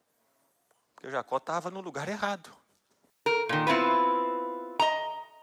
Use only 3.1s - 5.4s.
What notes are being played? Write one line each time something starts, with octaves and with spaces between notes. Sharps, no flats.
A#4
A#2 D#3
B3 C4 E4 F4 B4
D#5 A#5